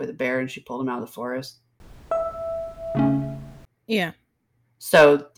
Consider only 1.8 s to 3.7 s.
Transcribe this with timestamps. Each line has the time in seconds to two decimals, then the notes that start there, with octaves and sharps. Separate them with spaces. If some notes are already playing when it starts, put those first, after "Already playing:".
2.11 E5
2.95 C#3 A3 C#4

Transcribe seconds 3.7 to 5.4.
Yeah, So